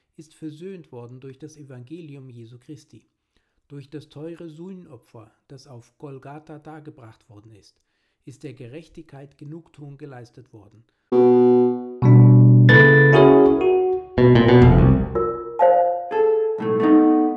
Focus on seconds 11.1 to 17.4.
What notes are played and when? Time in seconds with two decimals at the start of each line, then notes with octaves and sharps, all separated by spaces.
11.12 B2
12.02 B2 G3 D4
12.69 C#3 A#3 E4 A4 B4 A6
13.13 C#4 E4 F#4 G#4 A#4 C#5
13.61 F#4
14.18 B2
14.35 A#2
14.48 B2
14.62 F1
14.78 C2
15.15 F4 A#4
15.59 C5 F5 A5
16.11 G#4 A4
16.58 B1 A2 A3
16.80 A3 B3 D#4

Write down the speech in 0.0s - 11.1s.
ist versöhnt worden durch das Evangelium Jesu Christi, durch das teure Sühnopfer, das auf Golgatha dargebracht worden ist, ist der Gerechtigkeit Genugtuung geleistet worden,